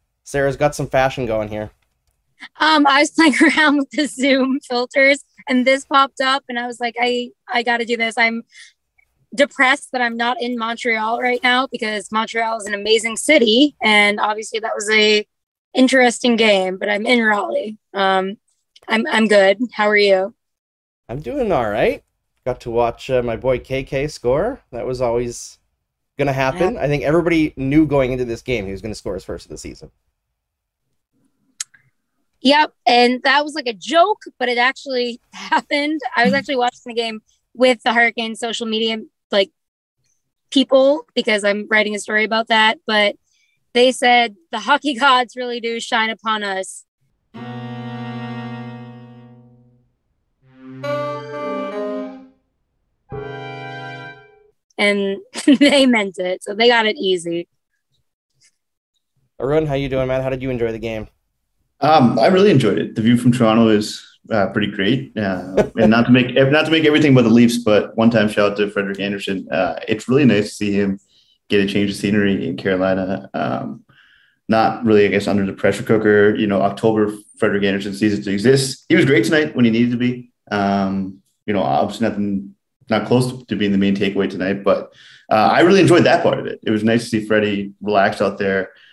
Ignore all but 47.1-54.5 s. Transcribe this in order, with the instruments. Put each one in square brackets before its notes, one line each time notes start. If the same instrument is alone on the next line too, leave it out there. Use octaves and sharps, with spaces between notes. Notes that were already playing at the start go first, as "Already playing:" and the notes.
[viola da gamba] B2 A#3
[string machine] C3
[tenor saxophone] D4 [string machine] A4 G6
[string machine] G3 C4 G#4 [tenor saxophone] D4
[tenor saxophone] G#3 [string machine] C4
[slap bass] C3 D#3 [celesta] G#4 A4 [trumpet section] B4 F5 G5